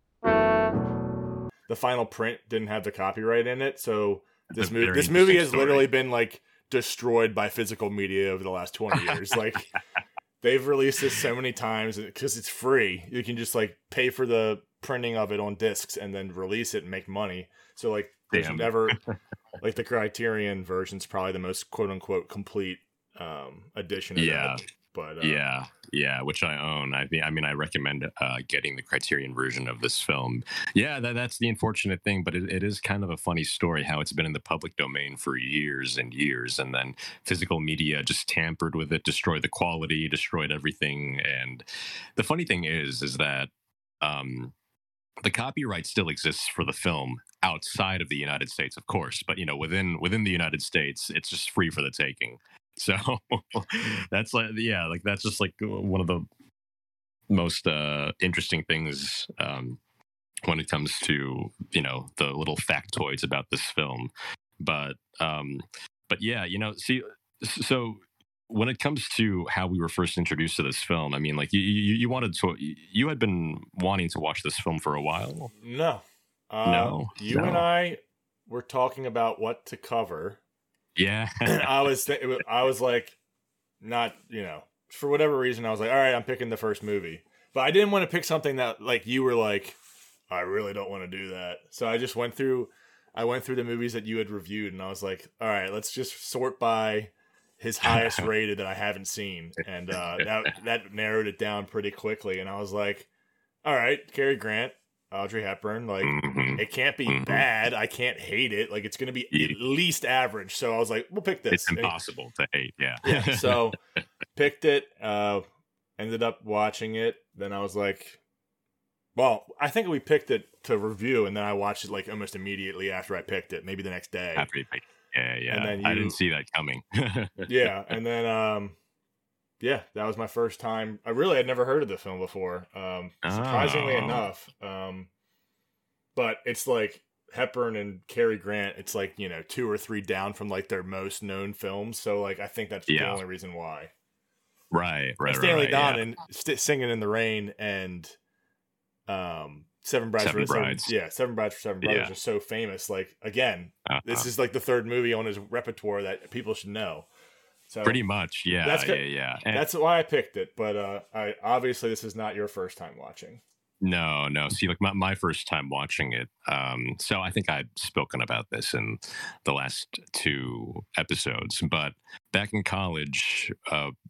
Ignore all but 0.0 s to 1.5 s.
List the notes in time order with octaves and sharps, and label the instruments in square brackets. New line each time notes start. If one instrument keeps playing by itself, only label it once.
[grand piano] F#1 F#2 E3 B3 F#4 [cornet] A3
[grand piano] E2 B2 F#3 A3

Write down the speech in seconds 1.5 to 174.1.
the final print didn't have the copyright in it, so this movie this movie has story. literally been like destroyed by physical media over the last 20 years like they've released this so many times because it's free you can just like pay for the printing of it on discs and then release it and make money so like there's Damn. never like the criterion version is probably the most quote unquote complete um edition of Yeah. that. But uh, yeah yeah which I own I mean I mean I recommend uh, getting the Criterion version of this film. Yeah, that, that's the unfortunate thing, but it, it is kind of a funny story how it's been in the public domain for years and years, and then physical media just tampered with it, destroyed the quality, destroyed everything. And the funny thing is, is that um, the copyright still exists for the film outside of the United States, of course, but you know within within the United States, it's just free for the taking. So that's like yeah, like that's just like one of the most uh, interesting things um, when it comes to you know the little factoids about this film. But um, but yeah, you know, see, so when it comes to how we were first introduced to this film, I mean, like you you, you wanted to you had been wanting to watch this film for a while. no uh, No, you no. and i were talking about what to cover Yeah, I was th- I was like, not you know, for whatever reason, I was like, all right, I'm picking the first movie, but I didn't want to pick something that like you were like, I really don't want to do that. So I just went through, I went through the movies that you had reviewed, and I was like, all right, let's just sort by his highest rated that I haven't seen, and uh, that that narrowed it down pretty quickly. And I was like, all right, Cary Grant, Audrey Hepburn, like Mhm. it can't be Mhm. bad. I can't hate it. Like it's going to be Yeah. at least average. So I was like, we'll pick this. it's impossible to hate. Yeah, Yeah. So picked it. Uh, ended up watching it. Then I was like, well, I think we picked it to review, and then I watched it like almost immediately after I picked it, maybe the next day. After you picked, yeah, yeah. And then I you- didn't see that coming. yeah, and then um, yeah, that was my first time. I really had never heard of the film before. Um, surprisingly Oh. enough, um, but it's like Hepburn and Cary Grant. It's like you know two or three down from like their most known films. So like I think that's the only reason why. right, right, Stanley right, Donen st- singing in the rain and um Seven Brides Seven for Brides. Seven, yeah, Seven Brides for Seven Brothers Yeah. are so famous. Like again, this Uh-huh. is like the third movie on his repertoire that people should know. So pretty much, yeah, That's yeah, good. yeah. And- that's why I picked it. But uh I obviously this is not your first time watching. No, no. See, like my, my first time watching it. Um, so I think I'd spoken about this in the last two episodes. But back in college, uh,